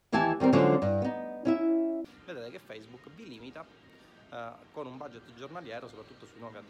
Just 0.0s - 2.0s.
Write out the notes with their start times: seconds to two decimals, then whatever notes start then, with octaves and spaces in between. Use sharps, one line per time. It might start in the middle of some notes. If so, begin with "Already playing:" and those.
0.12 D#2 E3 E4 G4 G#5 A5
0.40 D#3 G3 C4 A#4
0.53 D3 F3 F#3 G#3 C#4 D4
0.82 G2
1.02 B3 D#4
1.45 C#4 E4 E5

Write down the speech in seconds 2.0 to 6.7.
vedete che Facebook vi limita eh, con un budget giornaliero, soprattutto sui nuovi ad